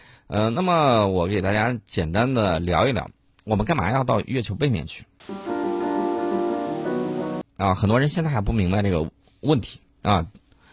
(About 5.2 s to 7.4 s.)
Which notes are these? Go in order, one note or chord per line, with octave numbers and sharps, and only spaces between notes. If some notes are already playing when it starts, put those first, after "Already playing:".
G3
A#3 D4 F4
G3
A#3 D4 F4
G3
A#3 D4 F4
G3
A#3 D4 F4
D#3
F#3 B3 D#4 F#4
D#3
F#3 B3 D#4 F#4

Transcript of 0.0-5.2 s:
呃，那么我给大家简单的聊一聊，我们干嘛要到月球背面去